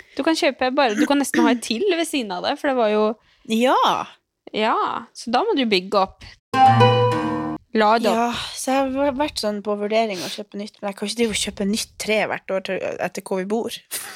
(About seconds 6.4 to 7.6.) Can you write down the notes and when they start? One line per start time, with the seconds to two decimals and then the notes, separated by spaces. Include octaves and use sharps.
6.54 C4
6.66 A#2
6.80 B4
7.12 D#2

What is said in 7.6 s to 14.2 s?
Lade opp. Ja, så jeg har vært sånn på vurdering å kjøpe nytt, men jeg kan ikke drive og kjøpe nytt tre hvert år etter hvor vi bor.